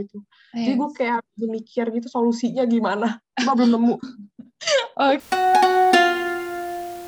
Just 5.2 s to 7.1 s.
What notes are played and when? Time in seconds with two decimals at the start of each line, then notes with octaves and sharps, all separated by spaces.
5.32 F#4 F#5
5.55 G#5
5.62 F#4 F#5
5.93 F4 F5